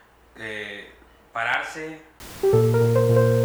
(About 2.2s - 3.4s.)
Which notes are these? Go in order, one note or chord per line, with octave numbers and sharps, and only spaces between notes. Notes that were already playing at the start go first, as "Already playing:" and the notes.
G4
A#2 A4
A#4
A#2
C5
A#2
C5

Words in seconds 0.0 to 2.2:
eh, pararse,